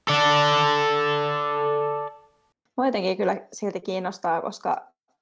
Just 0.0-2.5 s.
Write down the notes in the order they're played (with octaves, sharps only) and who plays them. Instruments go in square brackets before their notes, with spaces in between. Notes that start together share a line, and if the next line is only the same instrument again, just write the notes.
[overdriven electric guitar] A4 D5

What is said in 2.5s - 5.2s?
Mua jotenkin kyllä silti kiinnostaa, koska